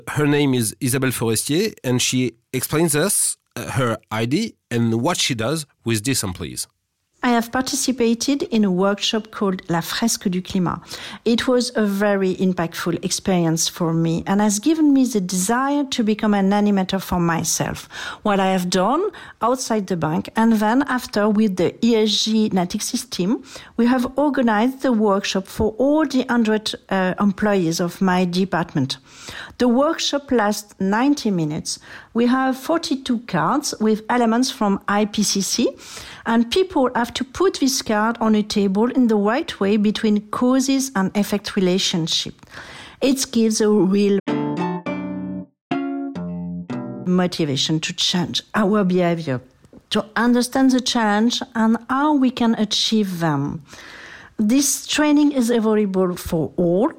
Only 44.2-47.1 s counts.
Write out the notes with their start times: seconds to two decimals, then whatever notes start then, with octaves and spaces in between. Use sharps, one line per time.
44.28 F2 B2 D3 F3 A3 D4
44.57 F3 D#4 F#4 A5
44.86 F#2 C3 D4 D5
45.71 C#4 F4 F5
46.15 F2
46.70 C2 B2